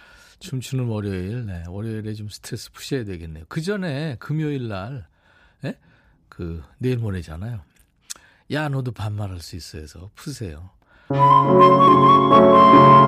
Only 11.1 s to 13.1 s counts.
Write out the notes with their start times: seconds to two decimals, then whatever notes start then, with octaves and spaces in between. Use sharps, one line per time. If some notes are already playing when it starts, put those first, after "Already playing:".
Already playing: C#3
11.20 B5
11.30 C6
11.45 F#3 A3 C#4
11.59 C6
11.79 C#6
11.87 C#3 C6
12.02 C6
12.09 C#6
12.31 F#3 A3 C#4 C#6
12.52 C6
12.73 C#3